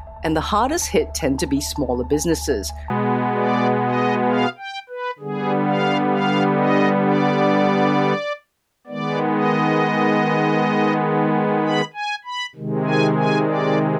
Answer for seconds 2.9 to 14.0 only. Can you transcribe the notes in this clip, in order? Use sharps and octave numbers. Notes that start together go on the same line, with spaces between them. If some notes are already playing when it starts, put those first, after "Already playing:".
Already playing: B2 G#3 B3
D5
D#5
F5
G5
B4
D3 G3 B3 G#4
F5
F5
D#5
D5
D#3 G#3 B3 D5
D#5
B5
G#5
B5
C3 D#3 G#3
G#5
G#5
D5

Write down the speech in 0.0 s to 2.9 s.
and the hardest hit tend to be smaller businesses